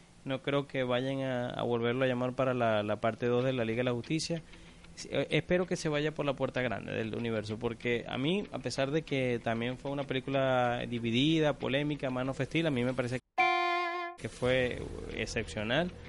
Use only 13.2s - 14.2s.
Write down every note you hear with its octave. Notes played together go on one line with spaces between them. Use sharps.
F4 F#5 D7